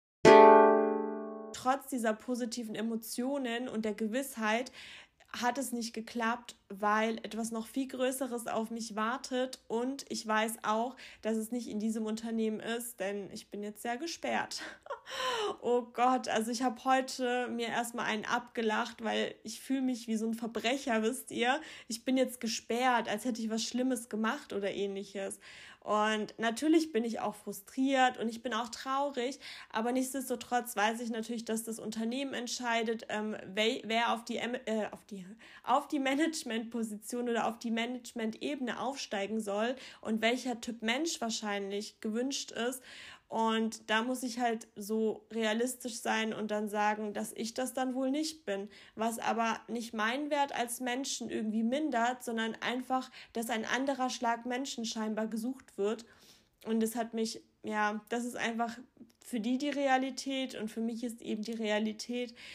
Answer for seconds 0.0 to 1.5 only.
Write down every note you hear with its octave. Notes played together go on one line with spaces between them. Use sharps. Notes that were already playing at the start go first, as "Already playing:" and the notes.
A3 D4 G4 G#4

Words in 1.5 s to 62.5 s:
trotz dieser positiven Emotionen und der Gewissheit, hat es nicht geklappt, weil etwas noch viel Größeres auf mich wartet und ich weiß auch, dass es nicht in diesem Unternehmen ist, denn ich bin jetzt sehr gesperrt. oh Gott, also ich habe heute mir erstmal einen abgelacht, weil ich fühle mich wie so ein Verbrecher, wisst ihr? Ich bin jetzt gesperrt, als hätte ich was Schlimmes gemacht oder ähnliches. Und natürlich bin ich auch frustriert und ich bin auch traurig, aber nichtsdestotrotz weiß ich natürlich, dass das Unternehmen entscheidet, ähm, wer, auf die, äh, auf die, auf die Managementposition oder auf die Management-Ebene aufsteigen soll und welcher Typ Mensch wahrscheinlich gewünscht ist. Und da muss ich halt so realistisch sein und dann sagen, dass ich das dann wohl nicht bin. Was aber nicht meinen Wert als Menschen irgendwie mindert, sondern einfach, dass ein anderer Schlag Menschen scheinbar gesucht wird. Und es hat mich, ja, das ist einfach für die die Realität und für mich ist eben die Realität,